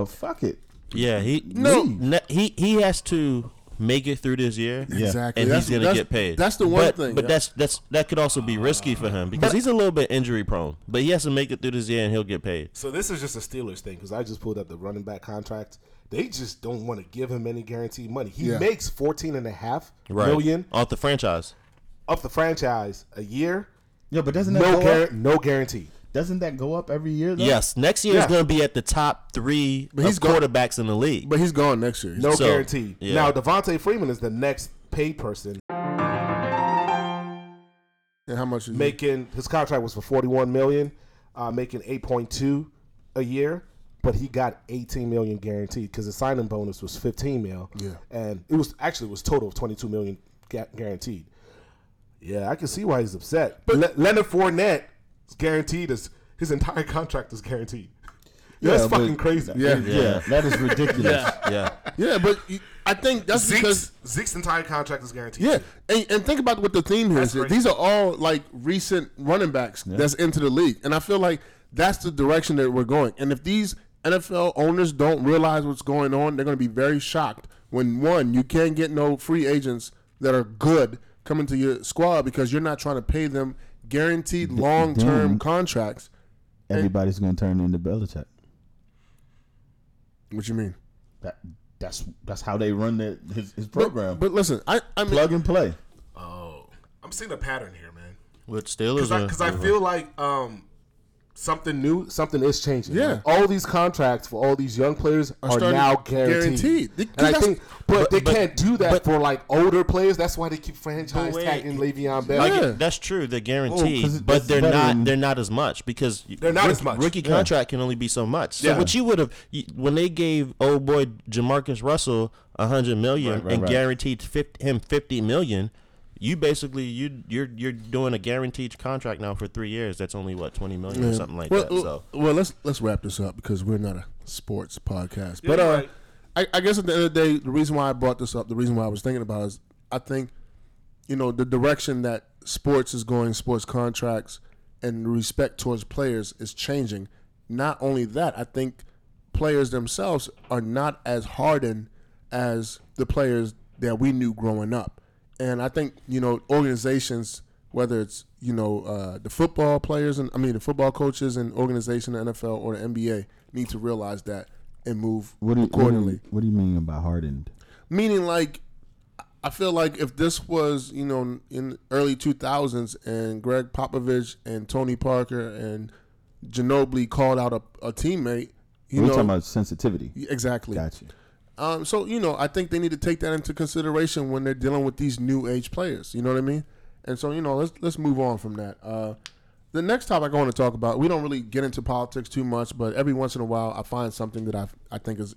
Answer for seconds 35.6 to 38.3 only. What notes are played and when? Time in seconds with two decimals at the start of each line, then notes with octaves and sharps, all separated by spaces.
35.69 F3
35.84 D3
35.98 A1 D6
36.13 F3
36.28 A1
36.43 C4
36.52 A5
36.57 F3 A#5
36.68 A#5
36.72 F3 A5
36.88 F3 G5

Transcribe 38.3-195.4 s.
And how much is he? making his contract was for forty one million, uh, making eight point two a year, but he got eighteen million guaranteed because the signing bonus was fifteen mil. Yeah. and it was actually it was total of twenty two million guaranteed. Yeah, I can see why he's upset. But Le- Leonard Fournette is guaranteed as his entire contract is guaranteed. Yeah, that's fucking crazy. Yeah. Yeah, that is ridiculous. yeah, Yeah, yeah, but you- I think that's because Zeke's, Zeke's entire contract is guaranteed. yeah, and, and think about what the theme here is. That's crazy. These are all like recent running backs that's into the league, and I feel like that's the direction that we're going. And if these NFL owners don't realize what's going on, they're going to be very shocked when one you can't get no free agents that are good coming to your squad because you're not trying to pay them guaranteed long term contracts. Everybody's going to turn into Belichick. What you mean? That that's that's how they run their, his, his program. but listen, I I mean, Plug and play. Oh, I'm seeing a pattern here, man. with Steelers. Because I, 'cause I feel like um, something new, something is changing. Yeah. Like, all these contracts for all these young players are, starting- now guaranteed. guaranteed. They- And I think, but, they but- can't do that but- for like older players. That's why they keep franchise But wait. tagging Le'Veon Bell. Like, Yeah. That's true. They're Oh, but they're better not. They're not as much because They're not rook- as much. Rookie Yeah. contract can only be so much. So Yeah. what you would have when they gave old boy Jamarcus Russell a hundred million Right, right, and right. guaranteed 50, him fifty million, you basically you you're you're doing a guaranteed contract now for three years. That's only what twenty million or something like well, that. well, So well, let's let's wrap this up because we're not a sports podcast. Yeah, but uh, right. I, I guess at the end of the day, the reason why I brought this up, the reason why I was thinking about it is, I think, you know, the direction that sports is going, sports contracts, and respect towards players is changing. Not only that, I think players themselves are not as hardened as the players that we knew growing up. And I think you know organizations, whether it's you know uh, the football players and I mean the football coaches and organization, the NFL or the NBA, need to realize that and move What do, you, what, do accordingly. you, what do you mean about hardened? Meaning, like, I feel like if this was, you know, in early 2000s and Greg Popovich and Tony Parker and Ginobili called out a, a teammate, you We're know, talking about sensitivity. exactly. Gotcha. Um, so you know, I think they need to take that into consideration when they're dealing with these new age players. You know what I mean? And so you know, let's let's move on from that. Uh, the next topic I want to talk about, we don't really get into politics too much, but every once in a while, I find something that I I think is